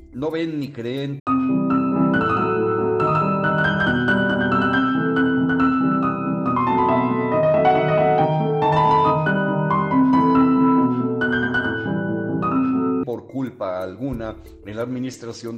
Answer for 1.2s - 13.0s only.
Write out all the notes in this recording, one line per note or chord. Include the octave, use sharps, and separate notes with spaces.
C3 D#6
E3 G3
C3 E6
E3 G3
A2 F#6
E6
D#6
F#3 A3 E6
A2
F#3 A3
D#3 E6
D#6
E6
G3
D#3 F#6
F#6
G3 G6
G6
B2 F#6
G3 F#6
B2 F#6
G6
G3 E6
F#6
C3 G6
E3 A3
C3 F#6
E3 A3
F#6
C3 E6
E3 G3
C3 D#6
E3 G3
B2 D#6
C6
F#3 A3 A5
B5
B2 E5
F#3 A3
D#3 D#5
D#5
F#3 A3 E5
F#5
D#3 E5
D#5
F#3 A3 E5
D#3 G5
A3
D#3 A5
A5
B5
A3
B5
D#3 D#6
G3 F#6
D#3
G3 C6
C3 B5
E3 A3 B5
C3 E6
E3 A3
B2
A3
B2 F#6
G6
A3 G6
F#6
A2 F#6
E3 G3
A2
E3 G3
D#6
C3 E6
F#3 A3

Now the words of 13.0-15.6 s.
por culpa alguna en la administración